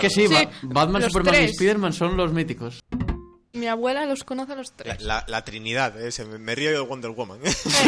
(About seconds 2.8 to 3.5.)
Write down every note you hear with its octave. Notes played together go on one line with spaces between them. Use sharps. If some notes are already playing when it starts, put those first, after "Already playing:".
B3
F#3
F4